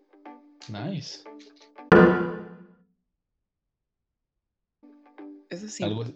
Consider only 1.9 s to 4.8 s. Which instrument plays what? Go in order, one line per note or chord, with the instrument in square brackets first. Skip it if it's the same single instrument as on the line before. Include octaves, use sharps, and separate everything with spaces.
[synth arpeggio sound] F3 F#3 G#3 B3 F4 A4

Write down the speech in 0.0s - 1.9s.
Nice.